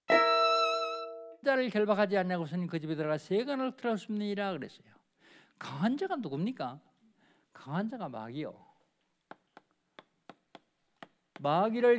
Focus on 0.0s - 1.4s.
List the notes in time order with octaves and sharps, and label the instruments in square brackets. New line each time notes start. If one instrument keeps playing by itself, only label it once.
[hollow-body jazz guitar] E4 A#4 E5 [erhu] E6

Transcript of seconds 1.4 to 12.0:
자를 결박하지 않냐고서는 그 집에 들어가 세간을 틀었습니다 그랬어요. 강한 자가 누굽니까? 강한 자가 마귀요. 마귀를